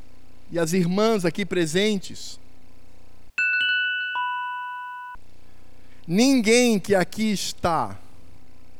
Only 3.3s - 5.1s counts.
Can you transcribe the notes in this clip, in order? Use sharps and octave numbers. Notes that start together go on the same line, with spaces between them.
F#6 E7
F#6
F#7
F#6
F#6
F#6
B5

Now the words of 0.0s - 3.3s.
e às irmãs aqui presentes: